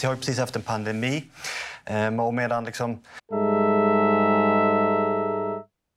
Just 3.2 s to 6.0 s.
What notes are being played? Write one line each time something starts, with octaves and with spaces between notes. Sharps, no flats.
G#2 G3 G#3 A4 E5 A#5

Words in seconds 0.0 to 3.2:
Vi har ju precis haft en pandemi. Ehm, och medan liksom,